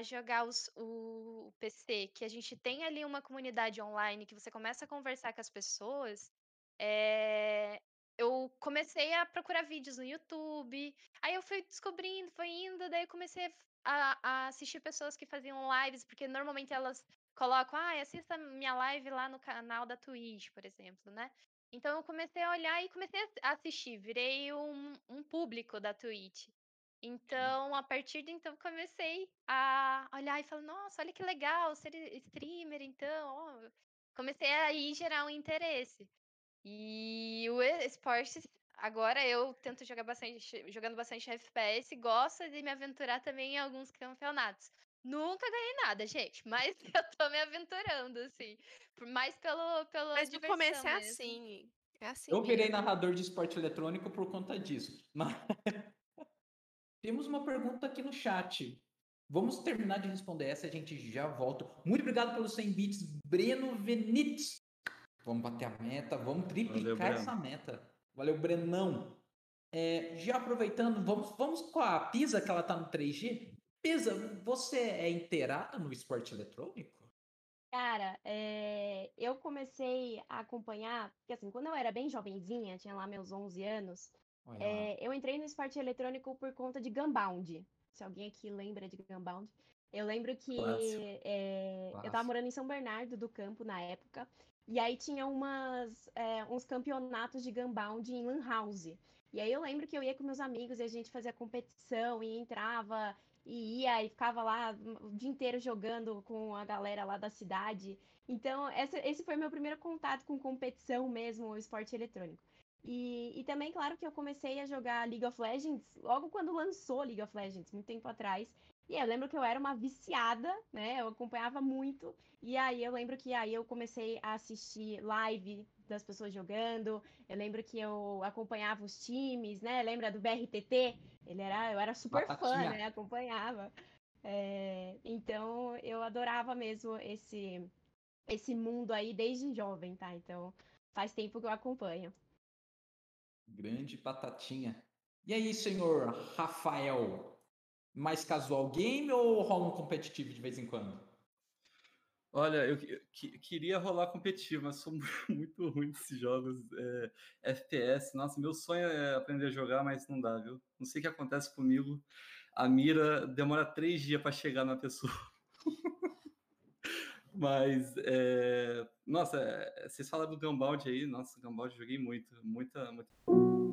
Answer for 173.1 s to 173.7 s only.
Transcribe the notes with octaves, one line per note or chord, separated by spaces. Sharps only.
F4
B2 F#3 F#4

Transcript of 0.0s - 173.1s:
jogar os- o PC, que a gente tem ali uma comunidade online, que você começa a conversar com as pessoas, é, eu comecei a procurar vídeos no YouTube, aí eu fui descobrindo, foi indo, daí eu comecei a, a assistir pessoas que faziam lives, porque normalmente elas colocam, ah, assista minha live lá no canal da Twitch, por exemplo, né? Então eu comecei a olhar e comecei a assistir, virei um, um público da Twitch. Então, a partir de então, comecei a olhar e falar, nossa, olha que legal ser streamer, então. Comecei a aí gerar um interesse. E o esporte, agora eu tento jogar bastante, jogando bastante FPS, gosto de me aventurar também em alguns campeonatos. Nunca ganhei nada, gente, mas eu tô me aventurando, assim. por- Mais pelo, pela Mas no começo é mesmo. assim. É assim Eu virei mesmo. narrador de esporte eletrônico por conta disso. Mas... Temos uma pergunta aqui no chat. Vamos terminar de responder essa e a gente já volta. Muito obrigado pelos 100 bits, Breno Venites. Vamos bater a meta, vamos triplicar Valeu, essa meta. Valeu, Brenão. É, já aproveitando, vamos, vamos com a Pisa, que ela tá no 3G. Pisa, você é inteirada no esporte eletrônico? Cara, é, eu comecei a acompanhar, porque assim, quando eu era bem jovenzinha, tinha lá meus 11 anos, é, eu entrei no esporte eletrônico por conta de Gunbound. Se alguém aqui lembra de Gunbound. Eu lembro que é, eu tava Clássico. morando em São Bernardo do Campo na época, e aí tinha umas, é, uns campeonatos de Gunbound em Lan House. E aí eu lembro que eu ia com meus amigos e a gente fazia competição e entrava e ia e ficava lá o dia inteiro jogando com a galera lá da cidade. Então, essa- esse foi meu primeiro contato com competição mesmo, esporte eletrônico. E, e também, claro, que eu comecei a jogar League of Legends logo quando lançou League of Legends, muito tempo atrás. E eu lembro que eu era uma viciada, né? Eu acompanhava muito. E aí eu lembro que aí eu comecei a assistir live das pessoas jogando. Eu lembro que eu acompanhava os times, né? Lembra do BRTT? Ele era, eu era super fã, Batatinha. né? Acompanhava. É, então eu adorava mesmo esse esse mundo aí desde jovem, tá? Então faz tempo que eu acompanho. Grande batatinha. E aí, senhor Rafael? Mais casual game ou rola um competitivo de vez em quando? Olha, eu que- que- queria rolar competitivo, mas sou muito ruim nesses jogos. é, FPS, nossa, meu sonho é aprender a jogar, mas não dá, viu? Não sei o que acontece comigo. A mira demora três dias para chegar na pessoa. Mas, é, nossa, é, vocês falaram do Gunbound aí, nossa, eu joguei muito, muita, muita